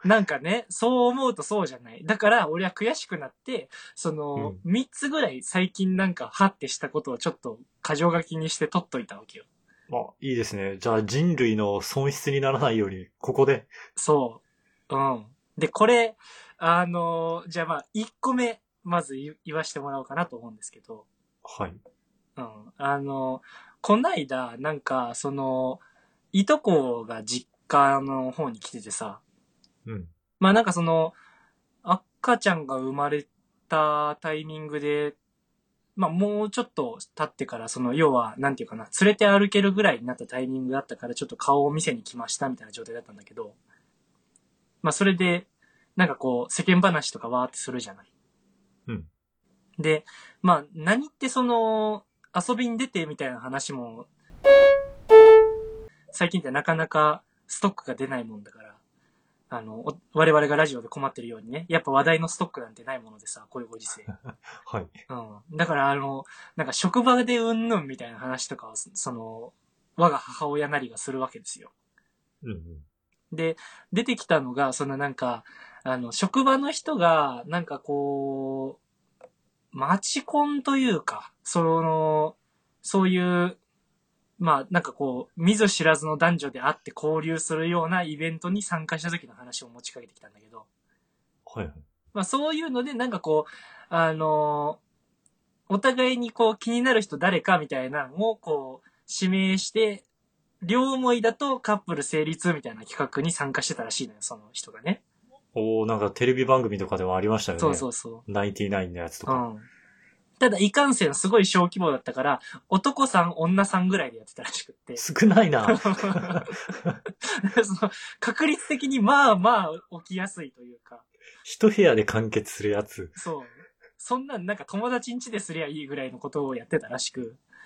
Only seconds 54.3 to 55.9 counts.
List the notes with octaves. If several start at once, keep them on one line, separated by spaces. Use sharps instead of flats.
C#5
A4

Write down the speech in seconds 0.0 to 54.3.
なんかね、そう思うとそうじゃない。だから、俺は悔しくなって、その、三、つぐらい最近なんか、はってしたことをちょっと、過剰書きにして取っといたわけよ。あ、いいですね。じゃあ人類の損失にならないように、ここで。そう。うん。で、これ、あのーじゃあまあ、1個目、まず言言わしてもらおうかなと思うんですけど、はい。うん。あの、こないだ、なんか、その、いとこが実家の方に来ててさ、うん。まあなんかその、赤ちゃんが生まれたタイミングで、まあもうちょっと経ってから、その、要は、なんていうかな、連れて歩けるぐらいになったタイミングだったから、ちょっと顔を見せに来ましたみたいな状態だったんだけど、まあそれで、なんかこう、世間話とかわーってするじゃない。うん。で、まあ何ってその、遊びに出てみたいな話も、